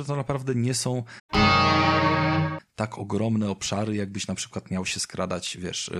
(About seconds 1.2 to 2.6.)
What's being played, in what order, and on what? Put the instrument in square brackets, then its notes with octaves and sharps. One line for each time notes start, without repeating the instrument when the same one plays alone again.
[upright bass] F#2 C3 [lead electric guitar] D#3 [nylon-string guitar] G#3 [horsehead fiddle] D#4 C#5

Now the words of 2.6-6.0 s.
tak ogromne obszary, jakbyś na przykład miał się skradać, wiesz,